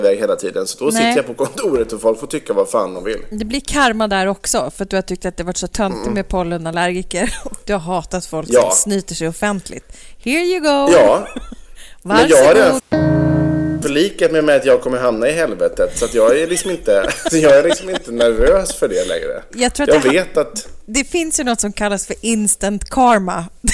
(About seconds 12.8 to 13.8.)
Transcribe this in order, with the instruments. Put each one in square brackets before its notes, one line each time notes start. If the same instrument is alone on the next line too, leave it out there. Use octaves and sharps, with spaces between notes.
[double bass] E2 C#3 [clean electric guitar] D#4